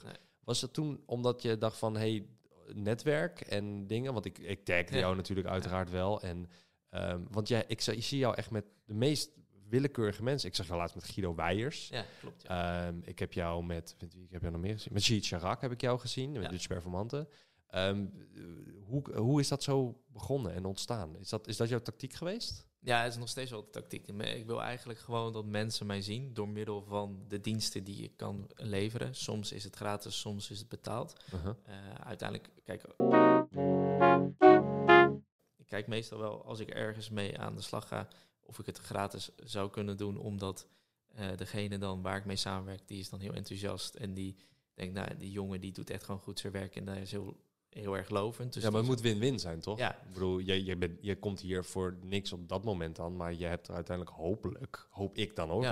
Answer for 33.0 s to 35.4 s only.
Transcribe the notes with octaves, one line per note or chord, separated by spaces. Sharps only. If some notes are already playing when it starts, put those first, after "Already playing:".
Already playing: C3 F#3 A#3
D#4 F#4
F#2 C#3 F#3
C#4 F4
F#2 C#3 G#3 D#4 F#4
F4 G#4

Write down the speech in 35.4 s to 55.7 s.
ik kijk meestal wel als ik ergens mee aan de slag ga, of ik het gratis zou kunnen doen, omdat uh, degene dan waar ik mee samenwerk, die is dan heel enthousiast en die denkt, nou, die jongen die doet echt gewoon goed zijn werk en daar is heel heel erg lovend. Dus ja, maar het moet win-win zijn, toch? Ja. Ik bedoel, je, je, bent, je komt hier voor niks op dat moment aan, maar je hebt er uiteindelijk hopelijk, hoop ik dan ook, ja.